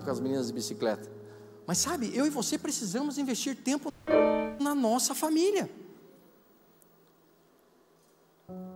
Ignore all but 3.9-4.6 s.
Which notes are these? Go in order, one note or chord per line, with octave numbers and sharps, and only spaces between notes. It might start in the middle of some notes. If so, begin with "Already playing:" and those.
A3 D#4 D5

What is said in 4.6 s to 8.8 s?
na nossa família.